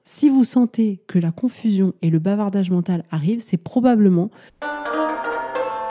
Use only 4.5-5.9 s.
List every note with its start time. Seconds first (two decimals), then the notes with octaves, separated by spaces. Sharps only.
4.62 G3 D4
4.85 A#3
4.93 D#4
5.09 C3
5.24 A#4
5.32 C3
5.55 A3 C5